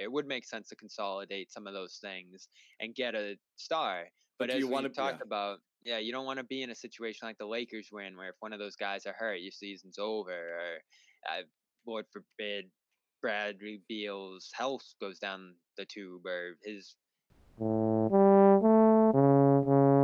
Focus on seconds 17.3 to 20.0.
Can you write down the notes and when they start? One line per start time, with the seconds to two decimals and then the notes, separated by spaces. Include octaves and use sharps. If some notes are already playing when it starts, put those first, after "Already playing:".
17.60 A2
18.11 G3
18.62 A3
19.14 C#3
19.66 C#3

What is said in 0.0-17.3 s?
It would make sense to consolidate some of those things and get a star. But, But as you we wanna- talked yeah. about, yeah, you don't want to be in a situation like the Lakers were in, where if one of those guys are hurt, your season's over, or uh, Lord forbid, Bradley Beal's health goes down the tube, or his